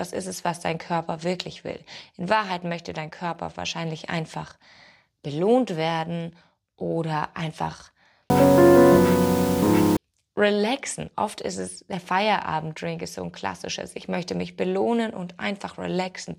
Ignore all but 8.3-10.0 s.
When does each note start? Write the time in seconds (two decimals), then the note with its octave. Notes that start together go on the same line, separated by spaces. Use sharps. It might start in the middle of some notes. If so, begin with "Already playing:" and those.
Already playing: F#2 C#3 F#3 B3
8.40 C#4
8.58 F4
8.76 B3
8.92 F#2 F3
9.62 G#2 F3